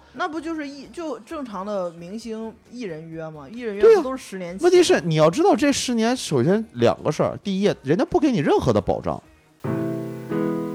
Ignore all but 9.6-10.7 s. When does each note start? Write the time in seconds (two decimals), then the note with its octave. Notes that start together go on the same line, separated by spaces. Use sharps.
9.64 C3 E3 A3
10.30 E3 G#3 B3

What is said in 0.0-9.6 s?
那不就是一就正常的明星艺人约吗？艺人约都是十年起？问题是你要知道，这十年首先两个事儿，第一，人家不给你任何的保障，嗯